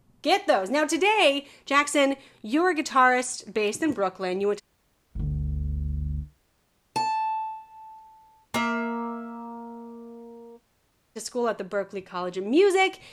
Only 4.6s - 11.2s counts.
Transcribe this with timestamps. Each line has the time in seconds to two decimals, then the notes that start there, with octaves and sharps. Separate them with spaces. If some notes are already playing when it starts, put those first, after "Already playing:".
5.15 G1 D2
6.96 A5
8.54 A#3 E5